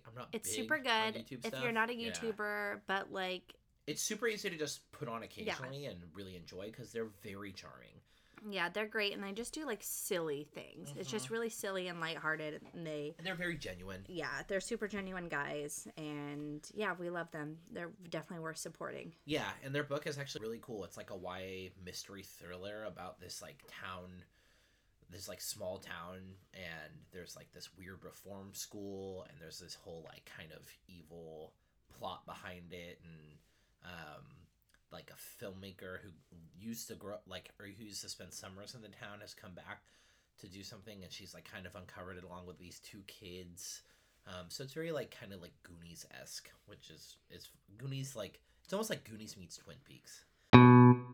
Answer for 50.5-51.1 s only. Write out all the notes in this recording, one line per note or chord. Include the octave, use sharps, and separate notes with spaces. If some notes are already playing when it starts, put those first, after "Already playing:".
B2